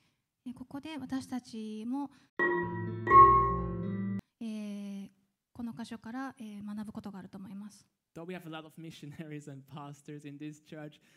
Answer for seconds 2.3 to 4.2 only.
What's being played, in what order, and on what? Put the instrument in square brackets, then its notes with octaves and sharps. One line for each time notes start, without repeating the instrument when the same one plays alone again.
[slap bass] F3 [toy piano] F4
[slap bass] A2
A3
[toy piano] F4
[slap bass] B1 [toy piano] G4
[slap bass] F3
A2
G3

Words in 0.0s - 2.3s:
えここで私たちも、